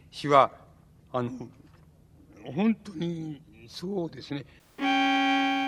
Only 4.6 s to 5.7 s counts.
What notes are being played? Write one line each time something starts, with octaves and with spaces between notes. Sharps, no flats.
C#4 G5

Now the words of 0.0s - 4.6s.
詩は、あの、本当にそうですね。